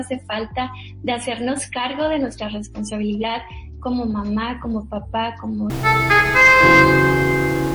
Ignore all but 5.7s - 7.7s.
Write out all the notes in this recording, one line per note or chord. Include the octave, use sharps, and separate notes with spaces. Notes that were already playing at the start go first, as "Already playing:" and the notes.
Already playing: C2 C3 E3
A4
G#4
C5
E2 C#3 F#3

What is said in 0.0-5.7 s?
hace falta de hacernos cargo de nuestra responsabilidad como mamá, como papá, como